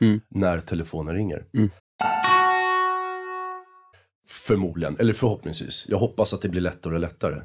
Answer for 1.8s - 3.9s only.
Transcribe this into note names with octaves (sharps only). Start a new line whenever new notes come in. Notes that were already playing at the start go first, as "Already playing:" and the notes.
F#5 A5 F6
F#4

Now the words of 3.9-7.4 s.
Förmodligen, eller förhoppningsvis. Jag hoppas att det blir lättare och lättare.